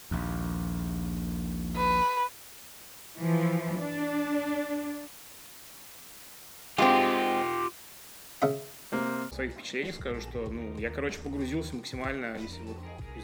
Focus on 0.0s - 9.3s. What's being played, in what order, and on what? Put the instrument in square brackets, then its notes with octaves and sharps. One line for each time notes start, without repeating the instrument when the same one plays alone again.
[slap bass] A#1 D#2
[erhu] B4
[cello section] E3 F3
D4
[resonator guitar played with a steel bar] G#3 C4 [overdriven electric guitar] F4 G4
[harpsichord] C#3 E5
[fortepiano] C3 A#3 C4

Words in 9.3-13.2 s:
своих впечатлениях скажу, что, ну, я, короче, погрузился максимально, если вот, не